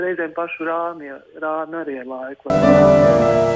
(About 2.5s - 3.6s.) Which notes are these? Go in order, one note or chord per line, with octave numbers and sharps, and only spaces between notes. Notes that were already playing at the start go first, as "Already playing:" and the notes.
Already playing: E2 D3 G3 B3 E5
E2 D3 G3 B3 D5
A#2 A#3 D5
E5